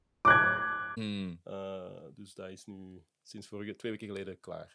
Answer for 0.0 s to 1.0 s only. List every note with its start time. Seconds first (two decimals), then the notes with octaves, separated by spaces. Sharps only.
0.25 D6
0.28 F#6
0.30 G#6